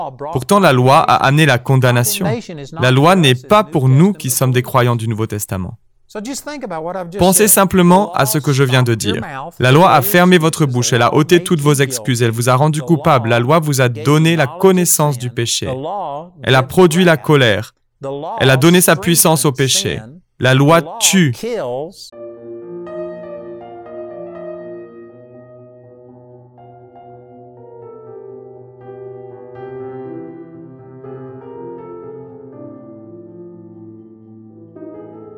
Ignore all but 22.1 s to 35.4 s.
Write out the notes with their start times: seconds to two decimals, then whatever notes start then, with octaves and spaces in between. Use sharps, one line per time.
22.12 A#2 D5
22.37 A#2
22.62 F3
22.86 F3 D#5
23.12 A#2
23.23 D5
23.36 A#2
23.61 A#2 F5
23.86 A#2 D#5
24.10 F3 D5
24.26 E5
24.35 F3 D#5
24.60 A#2
24.85 A#2
25.09 B2
25.34 B2
25.59 B2
25.83 B2
26.08 B2
26.33 B2
26.58 B2 F5
26.83 B2
26.96 F5
27.08 B2
27.32 B2
27.57 B2 A#4
27.82 B2 A4
28.06 B2 G4
28.32 B2
28.56 B2
28.80 B2 G4
29.06 B2
29.31 B2
29.55 C3 G4
29.80 C3
30.05 E3
30.29 E3
30.54 C3
30.79 C3
31.04 C3 G#4
31.29 C3
31.41 A#4
31.54 F3
31.78 F3 A4
32.02 C3 G#4
32.28 C3
32.52 A2 D4
32.77 A2
33.02 F3
33.27 F3
33.52 A2
33.76 A2
34.01 A2
34.26 A2
34.50 E3
34.75 E3 D#4
34.94 G#4
35.00 A2
35.13 A4